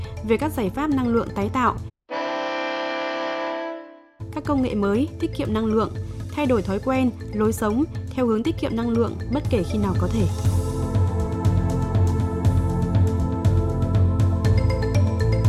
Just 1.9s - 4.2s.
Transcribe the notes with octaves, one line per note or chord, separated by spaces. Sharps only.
C4 D4 E4